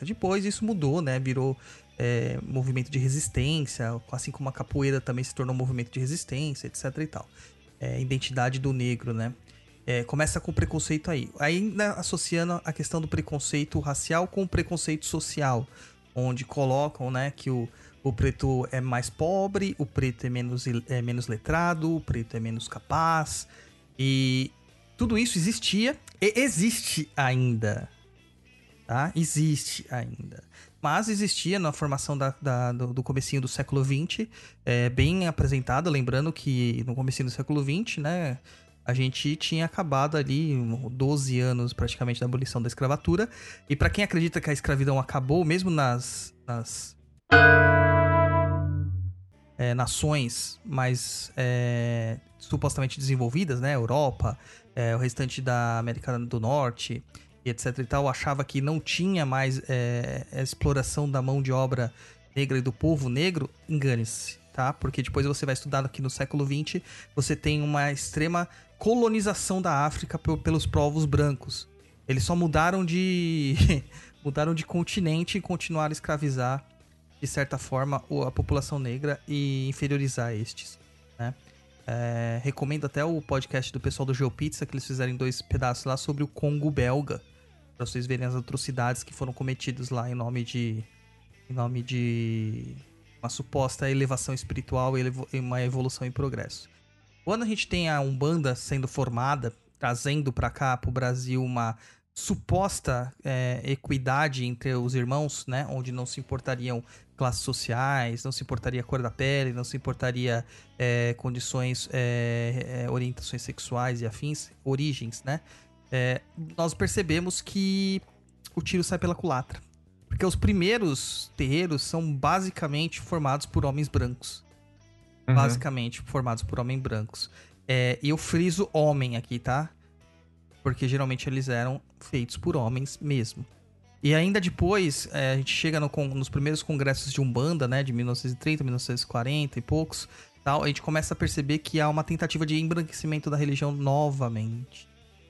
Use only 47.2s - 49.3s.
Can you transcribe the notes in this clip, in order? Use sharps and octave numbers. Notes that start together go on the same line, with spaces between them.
F#2 D3 A#3 E4 D#6 F#6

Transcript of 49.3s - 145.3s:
é, nações mais é, supostamente desenvolvidas, né, Europa, é, o restante da América do Norte e etc e tal, achava que não tinha mais é, exploração da mão de obra negra e do povo negro, engane-se, tá? Porque depois você vai estudar aqui no século XX, você tem uma extrema colonização da África pe- pelos povos brancos. Eles só mudaram de mudaram de continente e continuaram a escravizar de certa forma a população negra e inferiorizar estes, né? É, recomendo até o podcast do pessoal do GeoPizza, que eles fizeram dois pedaços lá sobre o Congo belga, pra vocês verem as atrocidades que foram cometidas lá em nome de em nome de uma suposta elevação espiritual e uma evolução em progresso. Quando a gente tem a Umbanda sendo formada, trazendo pra cá, pro Brasil, uma suposta é, equidade entre os irmãos, né? Onde não se importariam classes sociais, não se importaria cor da pele, não se importaria é, condições, é, é, orientações sexuais e afins, origens, né? é, nós percebemos que o tiro sai pela culatra. Porque os primeiros terreiros são basicamente formados por homens brancos. Uhum. Basicamente formados por homens brancos. É, e eu friso homem aqui, tá? Porque geralmente eles eram feitos por homens mesmo. E ainda depois, é, a gente chega no nos primeiros congressos de Umbanda, né? De 1930, 1940 e poucos, tal, a gente começa a perceber que há uma tentativa de embranquecimento da religião novamente.